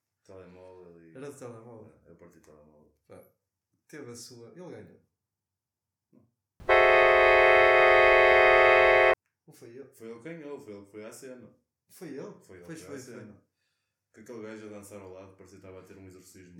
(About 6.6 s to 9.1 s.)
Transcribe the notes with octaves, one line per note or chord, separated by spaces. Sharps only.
F#4 G#4 A4 C5 D#5 E5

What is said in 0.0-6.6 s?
Telemóvel e. Era do telemóvel. Eu parti o telemóvel. Teve a sua. Ele ganhou. Não.